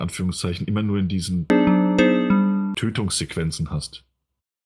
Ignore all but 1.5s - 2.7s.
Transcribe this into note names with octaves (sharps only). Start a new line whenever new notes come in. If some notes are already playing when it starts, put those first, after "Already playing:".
Already playing: F#3 B3 D4 D#4 G#4 C5
F#3
B3 D#4 G#4 C5
G3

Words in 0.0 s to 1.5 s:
Anführungszeichen immer nur in diesen